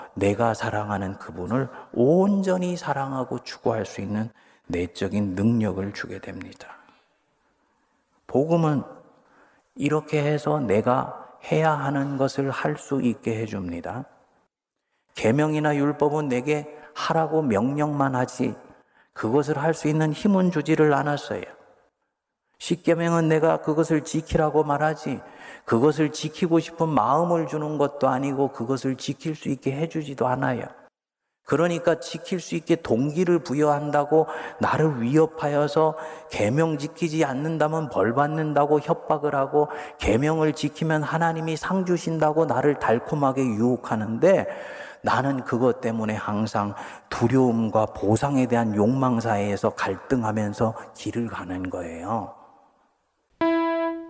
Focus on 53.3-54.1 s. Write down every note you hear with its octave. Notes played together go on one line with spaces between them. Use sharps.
E4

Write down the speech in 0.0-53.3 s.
내가 사랑하는 그분을 온전히 사랑하고 추구할 수 있는 내적인 능력을 주게 됩니다. 복음은 이렇게 해서 내가 해야 하는 것을 할 수 있게 해줍니다. 계명이나 율법은 내게 하라고 명령만 하지 그것을 할 수 있는 힘은 주지를 않았어요. 십계명은 내가 그것을 지키라고 말하지 그것을 지키고 싶은 마음을 주는 것도 아니고 그것을 지킬 수 있게 해주지도 않아요. 그러니까 지킬 수 있게 동기를 부여한다고 나를 위협하여서 계명 지키지 않는다면 벌 받는다고 협박을 하고 계명을 지키면 하나님이 상 주신다고 나를 달콤하게 유혹하는데 나는 그것 때문에 항상 두려움과 보상에 대한 욕망 사이에서 갈등하면서 길을 가는 거예요.